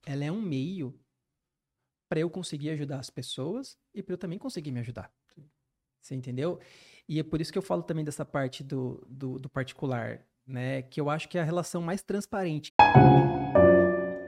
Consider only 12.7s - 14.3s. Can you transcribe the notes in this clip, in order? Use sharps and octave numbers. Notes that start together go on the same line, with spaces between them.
G#5
D2 C#3 F3 F#5
F#2 F3 D5